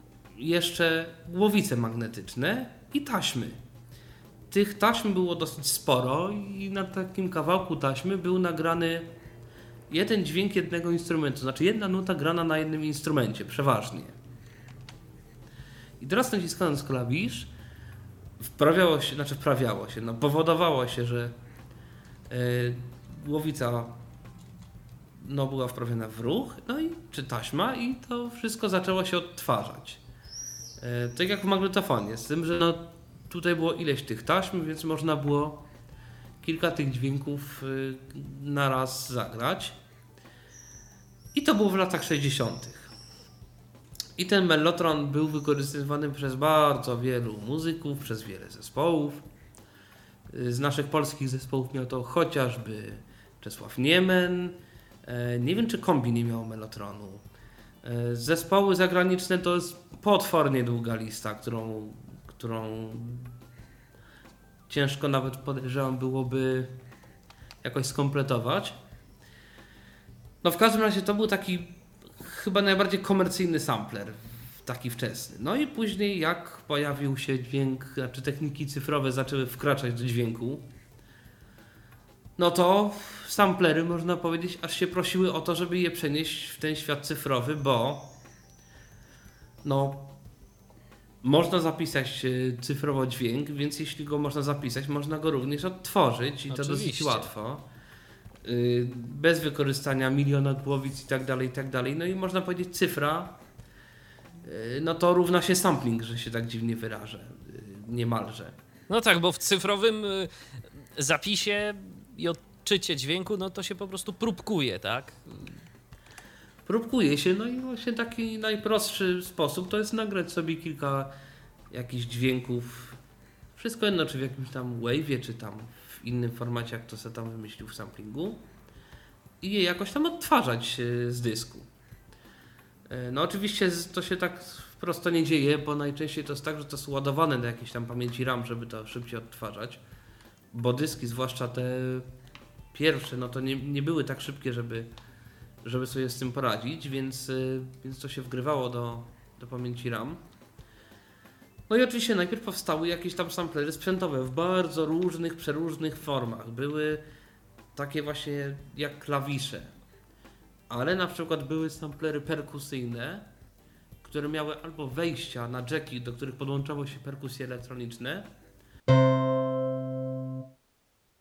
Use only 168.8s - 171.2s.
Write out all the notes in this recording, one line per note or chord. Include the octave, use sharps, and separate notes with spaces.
C3 C5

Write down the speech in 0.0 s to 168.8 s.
jeszcze głowice magnetyczne i taśmy. Tych taśm było dosyć sporo i na takim kawałku taśmy był nagrany jeden dźwięk jednego instrumentu, znaczy jedna nuta grana na jednym instrumencie, przeważnie. I teraz naciskając klawisz, wprawiało się, znaczy wprawiało się, no powodowało się, że yy, głowica no, była wprawiona w ruch, no i czy taśma i to wszystko zaczęło się odtwarzać. Yy, tak jak w magnetofonie, z tym, że no, tutaj było ileś tych taśm, więc można było kilka tych dźwięków yy, na raz zagrać. I to było w latach 60. I ten mellotron był wykorzystywany przez bardzo wielu muzyków, przez wiele zespołów. Z naszych polskich zespołów miał to chociażby Czesław Niemen. E, nie wiem, czy kombi nie miał melotronu. E, zespoły zagraniczne to jest potwornie długa lista, którą, którą ciężko nawet podejrzewam byłoby jakoś skompletować. No w każdym razie to był taki chyba najbardziej komercyjny sampler, taki wczesny. No i później jak pojawił się dźwięk, znaczy techniki cyfrowe zaczęły wkraczać do dźwięku, no to samplery można powiedzieć aż się prosiły o to, żeby je przenieść w ten świat cyfrowy, bo no można zapisać e, cyfrowo dźwięk, więc jeśli go można zapisać, można go również odtworzyć i Oczywiście. to dosyć łatwo. Y, bez wykorzystania miliona głowic i tak dalej, i tak dalej. No i można powiedzieć cyfra, y, no to równa się sampling, że się tak dziwnie wyrażę, y, niemalże. No tak, bo w cyfrowym zapisie i odczycie dźwięku, no to się po prostu próbkuje, tak? Próbkuje się, no i właśnie taki najprostszy sposób to jest nagrać sobie kilka jakichś dźwięków, wszystko jedno, czy w jakimś tam wave'ie, czy tam w innym formacie, jak to sobie tam wymyślił w samplingu i je jakoś tam odtwarzać e, z dysku. E, no oczywiście to się tak prosto nie dzieje, bo najczęściej to jest tak, że to jest ładowane do jakiejś tam pamięci RAM, żeby to szybciej odtwarzać, bo dyski, zwłaszcza te pierwsze, no to nie, nie były tak szybkie, żeby, żeby sobie z tym poradzić, więc, e, więc to się wgrywało do, do pamięci RAM. No i oczywiście najpierw powstały jakieś tam samplery sprzętowe w bardzo różnych, przeróżnych formach. Były takie właśnie jak klawisze, ale na przykład były samplery perkusyjne, które miały albo wejścia na jacki, do których podłączało się perkusje elektroniczne,